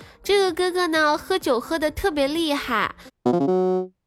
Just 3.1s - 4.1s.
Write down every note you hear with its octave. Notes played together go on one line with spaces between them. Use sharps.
B2
F3
C#3
F#3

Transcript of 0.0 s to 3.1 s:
这个哥哥呢，喝酒喝的特别厉害，